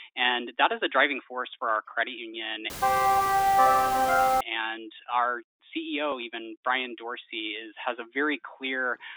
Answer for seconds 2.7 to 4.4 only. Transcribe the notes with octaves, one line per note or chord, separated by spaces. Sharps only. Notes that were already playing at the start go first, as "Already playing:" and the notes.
G4 C5
G4
C4 D5
E5
D5
G5
C4 G5
F5